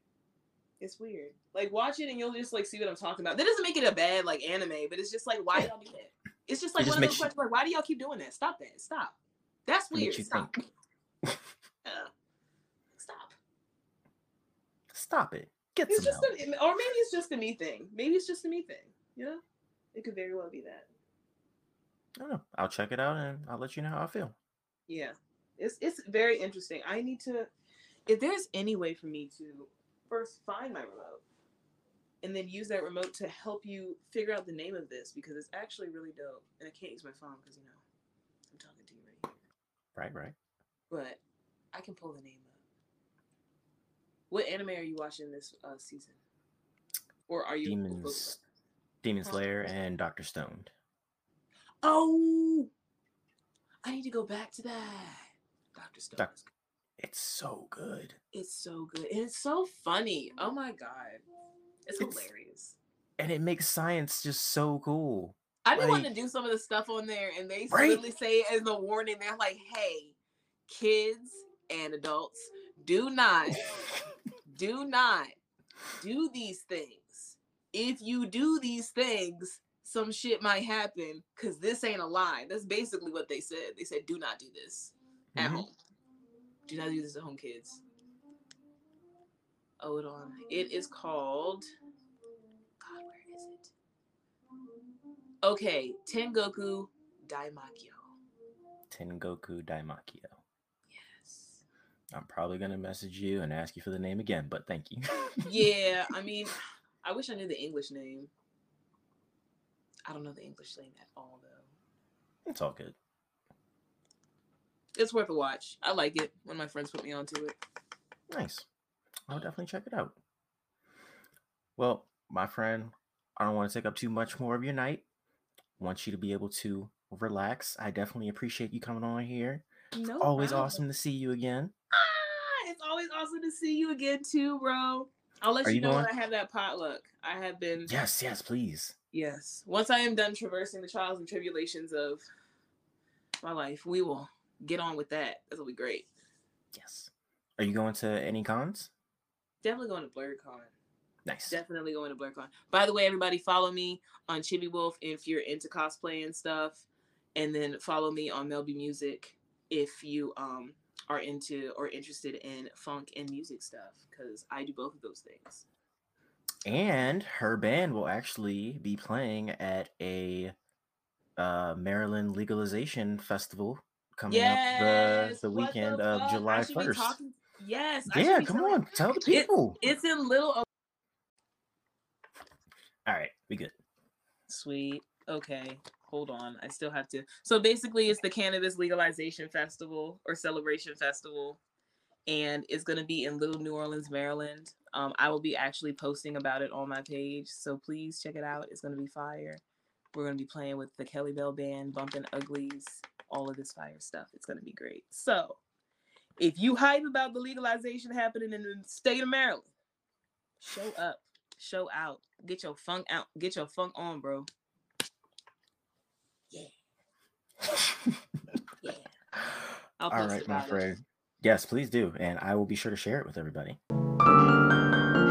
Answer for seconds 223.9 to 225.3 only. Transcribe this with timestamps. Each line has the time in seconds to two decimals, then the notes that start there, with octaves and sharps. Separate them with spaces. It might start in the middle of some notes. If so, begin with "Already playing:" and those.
Already playing: C#3 E3 A3 C#4
224.20 D6
224.26 D3 G3 A#3 C#4 E6
224.39 E6
224.48 F6
224.70 G6
224.93 G6
225.15 F3 A#3 C#4 F6